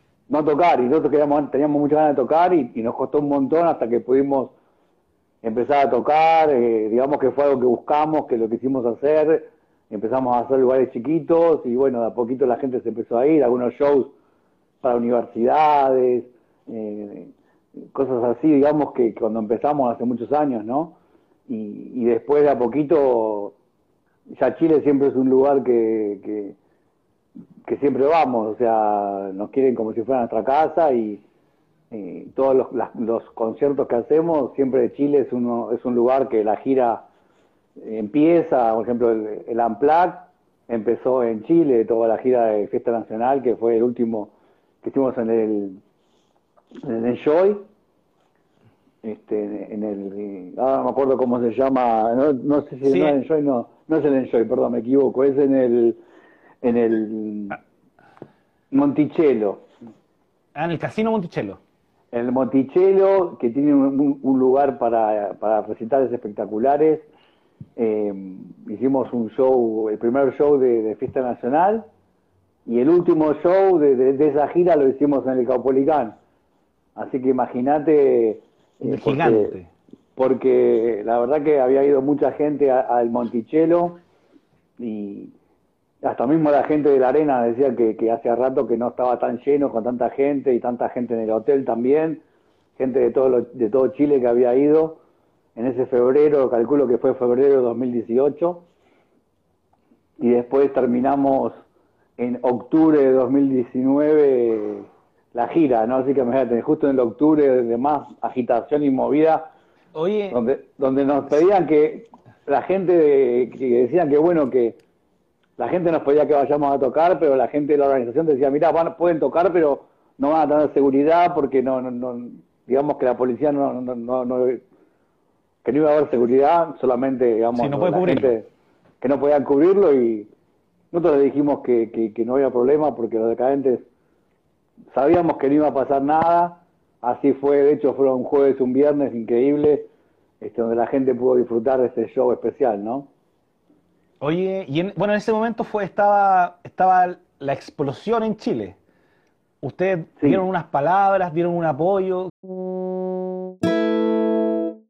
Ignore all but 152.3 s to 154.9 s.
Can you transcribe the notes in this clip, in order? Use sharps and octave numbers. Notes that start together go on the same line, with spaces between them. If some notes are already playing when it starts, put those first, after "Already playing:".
F#3
A3 E4 B4